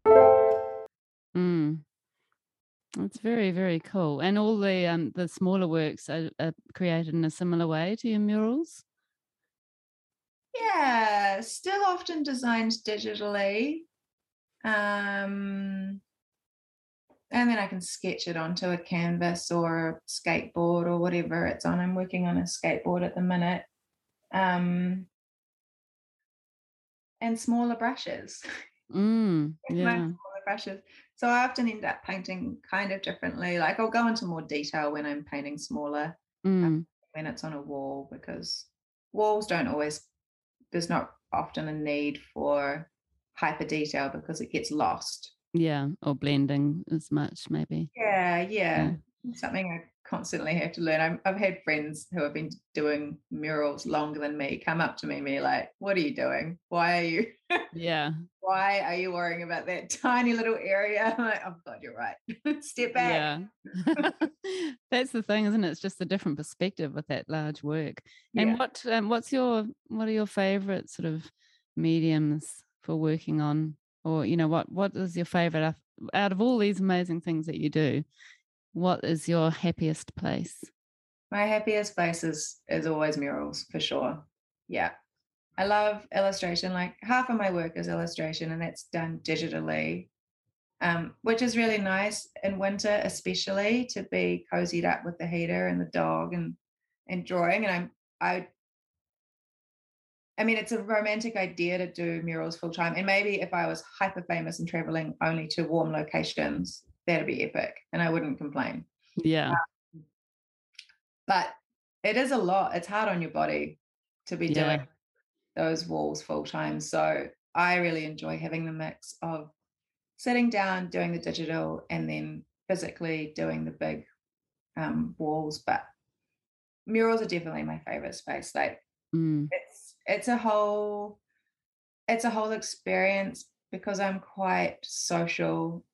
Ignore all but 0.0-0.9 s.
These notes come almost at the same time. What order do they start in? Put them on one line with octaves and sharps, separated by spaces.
A4 E5 C5 G5